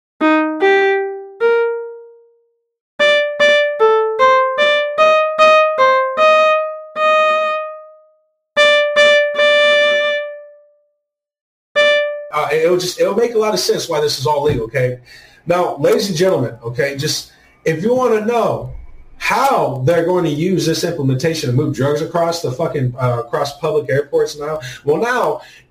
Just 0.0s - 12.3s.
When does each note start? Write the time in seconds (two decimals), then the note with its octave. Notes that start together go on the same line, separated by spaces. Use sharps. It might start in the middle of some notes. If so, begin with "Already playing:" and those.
0.21 D#4
0.61 G4
1.41 A#4
3.00 D5
3.40 D5
3.80 A4
4.19 C5
4.58 D5
4.98 D#5
5.39 D#5
5.78 C5
6.18 D#5
6.98 D#5
8.57 D5
8.96 D5
9.36 D5
11.76 D5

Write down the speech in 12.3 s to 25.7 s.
Uh, it'll just it'll make a lot of sense why this is all legal. Okay. Now, ladies and gentlemen, okay, just if you want to know how they're going to use this implementation to move drugs across the fucking uh, across public airports now. Well, now